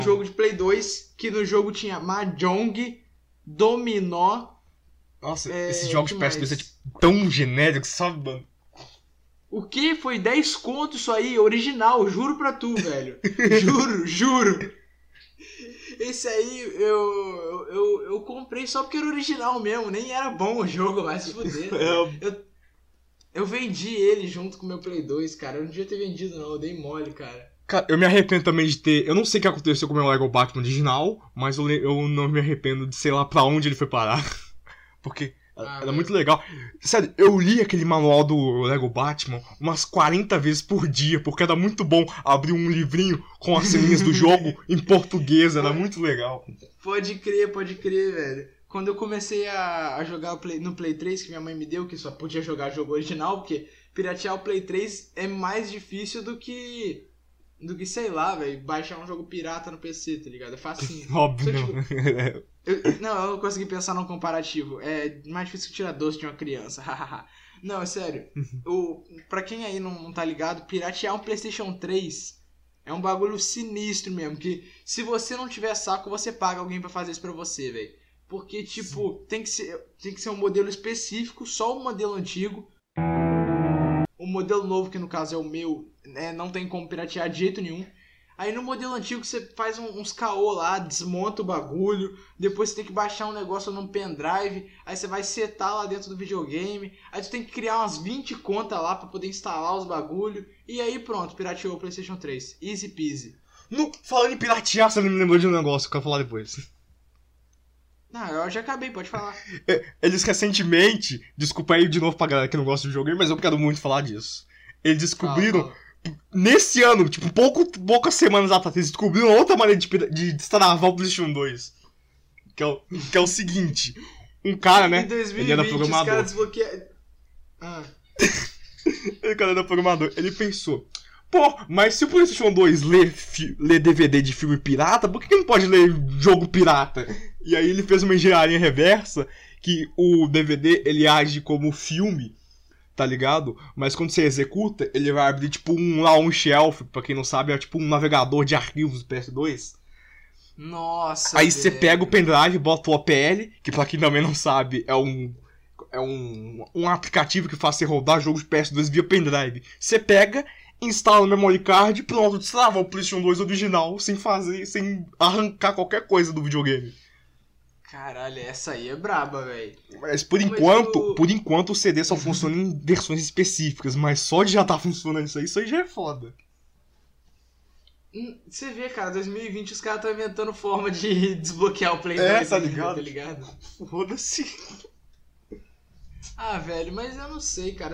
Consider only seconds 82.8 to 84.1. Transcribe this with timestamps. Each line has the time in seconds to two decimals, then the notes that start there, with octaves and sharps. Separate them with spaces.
82.97 E2 E3
83.15 C3
83.31 A3
83.47 D#3 E3
83.64 E2
83.81 C3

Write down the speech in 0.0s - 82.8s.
jogo de Play 2 que no jogo tinha Mahjong, Dominó. Nossa, É, esses jogos de que PS2 é tipo, tão genéricos, sabe, mano? O que? Foi 10 conto isso aí, original, juro pra tu, velho. juro, juro. Esse aí eu, eu, eu, eu comprei só porque era original mesmo, nem era bom o jogo, mas se fuder. É, Eu vendi ele junto com o meu Play 2, cara. Eu não devia ter vendido, não. Eu dei mole, cara. Cara, eu me arrependo também de ter. Eu não sei o que aconteceu com o meu Lego Batman original, mas eu, eu não me arrependo de sei lá pra onde ele foi parar. Porque Ah, era muito legal. Sério, eu li aquele manual do Lego Batman umas 40 vezes por dia, porque era muito bom abrir um livrinho com as ceninhas do jogo em português, era muito legal. Pode crer, pode crer, velho. Quando eu comecei a, a jogar Play- no Play 3, que minha mãe me deu, que só podia jogar jogo original, porque piratear o Play 3 é mais difícil do que. Do que, sei lá, velho, baixar um jogo pirata no PC, tá ligado? É facinho. Óbvio, Só, não. Eu- não, eu consegui pensar num comparativo. É mais difícil que tirar doce de uma criança. não, é sério. O, pra quem aí não, não tá ligado, piratear um PlayStation 3 é um bagulho sinistro mesmo. Que se você não tiver saco, você paga alguém pra fazer isso pra você, velho. Porque, tipo, tem que, ser, tem que ser um modelo específico, só o modelo antigo.